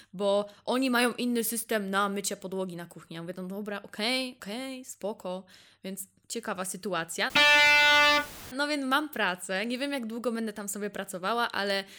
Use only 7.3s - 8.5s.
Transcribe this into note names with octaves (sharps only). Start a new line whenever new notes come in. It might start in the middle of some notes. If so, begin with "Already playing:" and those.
D4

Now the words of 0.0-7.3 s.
bo oni mają inny system na mycie podłogi na kuchni. Ja mówię, no dobra, okej, okay, okej, okay, spoko. Więc ciekawa sytuacja.